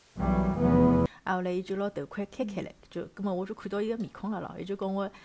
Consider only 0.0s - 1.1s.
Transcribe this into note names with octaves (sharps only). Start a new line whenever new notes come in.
B1 F#2 E3 F#3 G3
F1 E2 F#3 B3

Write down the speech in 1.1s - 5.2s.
啊，后来伊就拿头盔开开来，就，葛末我就看到伊个面孔了咯，伊就跟我